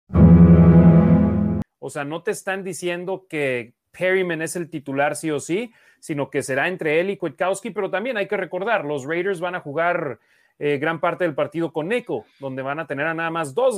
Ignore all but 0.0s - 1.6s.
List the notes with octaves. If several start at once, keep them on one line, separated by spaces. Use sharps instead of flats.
E2 G#2 E3 F3 G#3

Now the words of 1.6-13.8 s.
O sea, no te están diciendo que Perryman es el titular sí o sí, sino que será entre él y Kwiatkowski, pero también hay que recordar, los Raiders van a jugar eh, gran parte del partido con Nico, donde van a tener a nada más dos